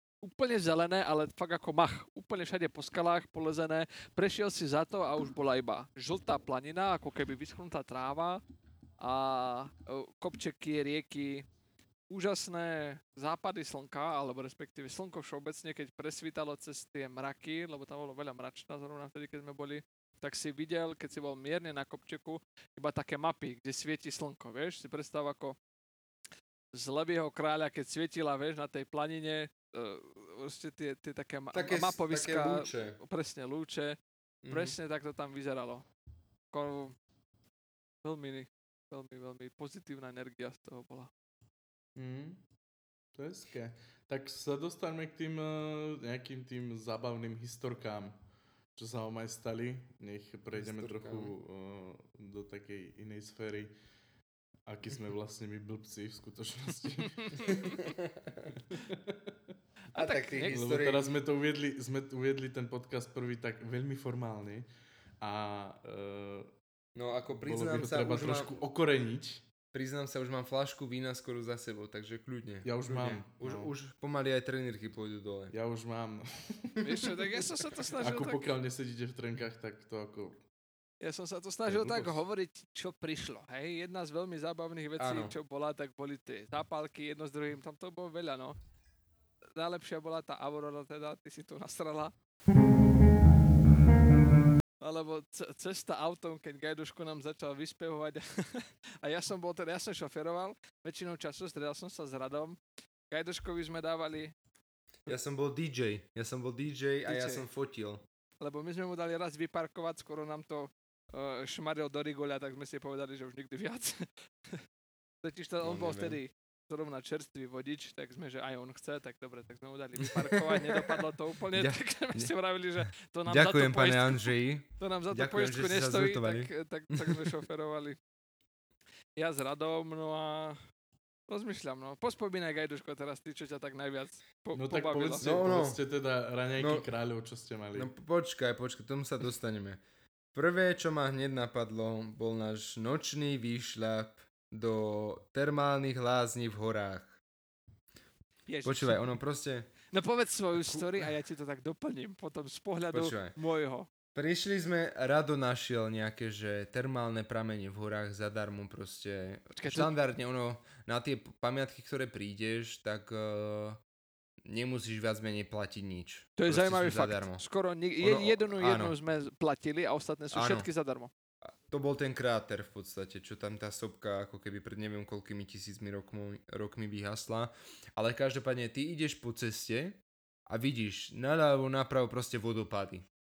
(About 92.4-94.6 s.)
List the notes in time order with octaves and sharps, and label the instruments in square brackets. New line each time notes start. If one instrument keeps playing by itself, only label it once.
[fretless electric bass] G3
C3 G#3
D2 G#3
G3
D#2 G#3
D#2
D2
D2
D#2 A#3
D3
D3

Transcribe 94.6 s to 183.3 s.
Alebo cesta autom, keď Gajduško nám začal vyspevovať. a ja som bol teda, ja som šoferoval, väčšinou času stredal som sa s Radom. Gajduškovi sme dávali Ja som bol DJ, ja som bol DJ a ja DJ. som fotil. lebo my sme mu dali raz vyparkovať, skoro nám to uh, šmaril do rigoľa, tak sme si povedali, že už nikdy viac. Totiž to, No, on bol neviem. vtedy zrovna čerstvý vodič, tak sme, že aj on chce, tak dobre, tak sme mu dali vyparkovať, nedopadlo to úplne, Ďa- tak sme si vravili, že to nám Ďakujem, za to pane poistku, Andreji. to nám za to Ďakujem, poistku nestojí, tak, tak, tak sme šoferovali. Ja s Radom, no a rozmýšľam, no. Pospomínaj Gajduško teraz, ty, čo ťa tak najviac po, No tak pobavilo. povedzte, No, no. povedzte teda raňajky No. kráľov, čo ste mali. No počkaj, počkaj, tomu sa dostaneme. Prvé, čo ma hneď napadlo, bol náš nočný výšľap do termálnych lázní v horách. Ježiš. Počúvaj, ono proste... No povedz svoju story a ja ti to tak doplním potom z pohľadu Počúvaj. môjho. Prišli sme, Rado našiel nejaké, že termálne pramene v horách zadarmo proste. Počkaj, to- Štandardne ono, na tie pamiatky, ktoré prídeš, tak uh, nemusíš viac menej platiť nič. To je Proste zaujímavý fakt. zadarmo. Skoro ni- Ono- jednu, jednu áno. sme platili a ostatné sú Áno. všetky zadarmo. To bol ten kráter v podstate, čo tam tá sopka ako keby pred neviem koľkými tisícmi rokmi, rokmi vyhasla. Ale každopádne ty ideš po ceste a vidíš naľavo, napravo proste vodopády.